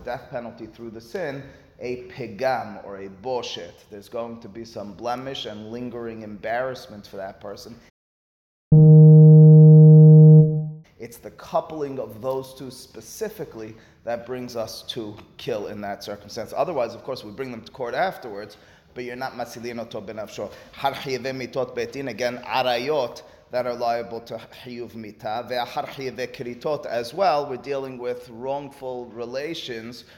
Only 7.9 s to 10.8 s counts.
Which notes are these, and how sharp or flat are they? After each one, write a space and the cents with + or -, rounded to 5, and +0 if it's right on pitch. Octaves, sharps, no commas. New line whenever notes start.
D#3 -5